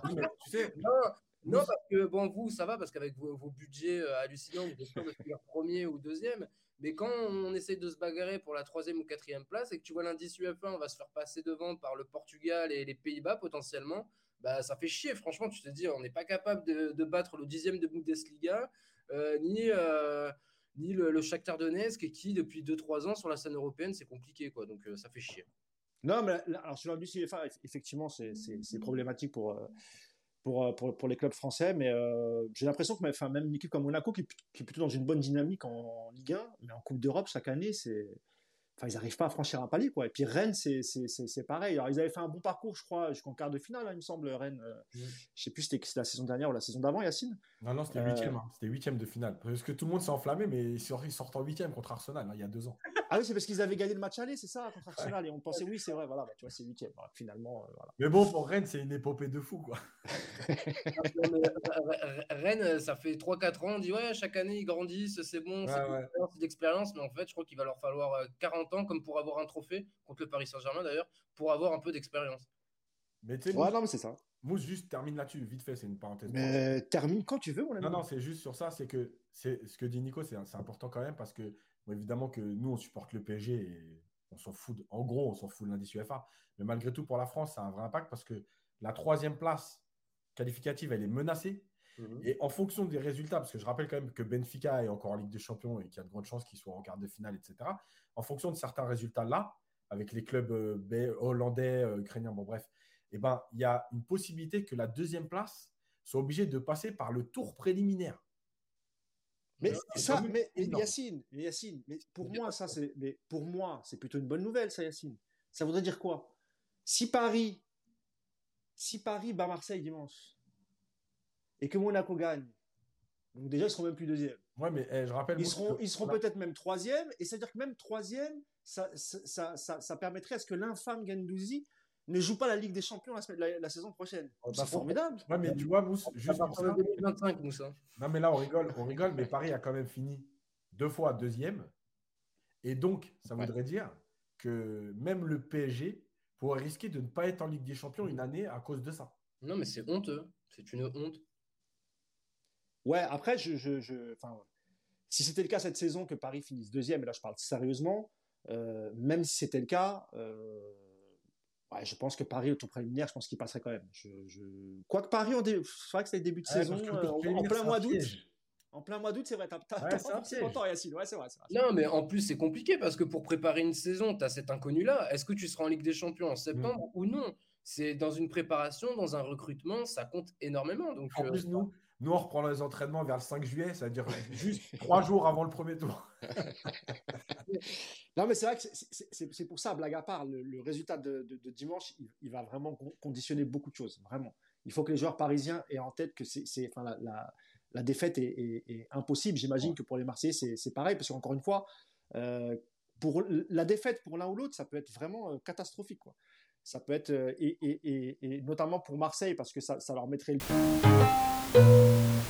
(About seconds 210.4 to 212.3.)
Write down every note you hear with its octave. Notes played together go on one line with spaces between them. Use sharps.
D#2
G#2 C#3
C4
A#2 B4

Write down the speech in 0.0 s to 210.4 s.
tu sais. Non, parce que bon, vous, ça va, parce qu'avec vos, budgets euh, hallucinants, vous êtes sûr de finir premier ou deuxième. Mais quand on essaye de se bagarrer pour la troisième ou quatrième place et que tu vois l'indice UF1, on va se faire passer devant par le Portugal et les Pays-Bas potentiellement, bah, ça fait chier. Franchement, tu te dis, on n'est pas capable de, battre le dixième de Bundesliga, euh, ni, euh, ni le, le Shakhtar Donetsk, qui, depuis 2-3 ans, sur la scène européenne, c'est compliqué. Quoi, donc, euh, ça fait chier. Non, mais alors, sur l'indice UFA, effectivement, c'est problématique pour pour, euh, pour, pour, les clubs français, mais euh, j'ai l'impression que enfin, même une équipe comme Monaco, qui, qui, est plutôt dans une bonne dynamique en, Ligue 1, mais en Coupe d'Europe, chaque année, c'est, enfin, ils n'arrivent pas à franchir un palier, quoi. Et puis Rennes, c'est, c'est, c'est, pareil. Alors, ils avaient fait un bon parcours, je crois, jusqu'en quart de finale, hein, il me semble, Rennes. Euh, je sais plus si c'était la saison dernière ou la saison d'avant, Yacine? Non, non, c'était euh... huitième. Hein. C'était huitième de finale. Parce que tout le monde s'est enflammé, mais ils sortent en huitième contre Arsenal, hein, il y a deux ans. ah oui, c'est parce qu'ils avaient gagné le match aller, c'est ça, contre Arsenal. Et on pensait, oui, c'est vrai, voilà, bah, tu vois, c'est huitième. finalement, euh, voilà. Mais bon, pour Rennes, c'est une épopée de fou, quoi. Rennes, ça fait 3-4 ans, on dit, ouais, chaque année, ils grandissent, c'est bon, c'est d'expérience, mais en fait, je crois qu'il va leur falloir 40 ans comme pour avoir un trophée, contre le Paris Saint-Germain d'ailleurs, pour avoir un peu d'expérience. Mais tu ouais, non, mais c'est ça. Mousse, juste termine là-dessus, vite fait, c'est une parenthèse. Mais termine quand tu veux, mon ami. Non, non, c'est juste sur ça, c'est que c'est ce que dit Nico, c'est important quand même parce que évidemment que nous, on supporte le PSG et on s'en fout. En gros, on s'en fout de l'indice UEFA. Mais malgré tout, pour la France, ça a un vrai impact parce que la troisième place qualificative, elle est menacée. Mhm. Et en fonction des résultats, parce que je rappelle quand même que Benfica est encore en Ligue des Champions et qu'il y a de grandes chances qu'il soit en quart de finale, etc. En fonction de certains résultats là, avec les clubs euh, hollandais, euh, ukrainiens, bon bref, eh ben, il y a une possibilité que la deuxième place soit obligée de passer par le tour préliminaire. Mais ça, mais Yacine, Yacine, mais pour moi, ça, c'est, mais pour moi, c'est plutôt une bonne nouvelle, ça, Yacine. Ça voudrait dire quoi? Si Paris, si Paris bat Marseille dimanche et que Monaco gagne, donc déjà, ils seront même plus deuxième. Ouais, mais eh, je rappelle. Ils seront, ils seront peut-être même troisième, et c'est-à-dire que même troisième, ça, ça, ça, ça, permettrait à ce que l'infâme Gendouzi ne joue pas la Ligue des Champions la, saison prochaine. Oh, c'est formidable. Ouais, mais tu vois, Mousse, juste pour ça. 2025, Mousse. Hein. Non, mais là, on rigole, on rigole, mais Paris a quand même fini deux fois deuxième. Et donc, ça voudrait dire que même le PSG pourrait risquer de ne pas être en Ligue des Champions une année à cause de ça. Non, mais c'est honteux. C'est une honte. Ouais, après, je, je, je... Enfin, si c'était le cas cette saison que Paris finisse deuxième, et là je parle sérieusement, euh, même si c'était le cas, euh, ouais, je pense que Paris au tour préliminaire, je pense qu'il passerait quand même. Je, je... Quoique Paris, dé... c'est vrai que c'était le début de saison, euh, en, plein mois d'août. En plein mois d'août, c'est vrai, t'as ouais, content, Yacine. Ouais, c'est vrai, vrai, Non, mais en plus, c'est compliqué parce que pour préparer une saison, tu as cet inconnu-là. Est-ce que tu seras en Ligue des Champions en septembre mm. ou non? C'est dans une préparation, dans un recrutement, ça compte énormément. Donc, en plus, nous, nous, on reprend les entraînements vers le 5 juillet, c'est-à-dire juste trois jours avant le premier tour. non, mais c'est vrai que c'est pour ça, blague à part, le, résultat de, dimanche, il, va vraiment conditionner beaucoup de choses, vraiment. Il faut que les joueurs parisiens aient en tête que c'est, enfin, la, défaite est, impossible. J'imagine que pour les Marseillais, c'est pareil, parce qu'encore une fois, euh, pour la défaite pour l'un ou l'autre, ça peut être vraiment euh, catastrophique. Quoi. Ça peut être, euh, et, notamment pour Marseille, parce que ça, ça leur mettrait le